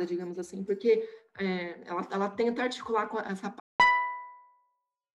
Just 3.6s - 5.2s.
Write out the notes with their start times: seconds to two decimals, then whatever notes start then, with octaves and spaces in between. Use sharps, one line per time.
3.80 B5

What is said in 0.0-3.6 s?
digamos assim, porque é, ela, ela, tenta articular com, essa,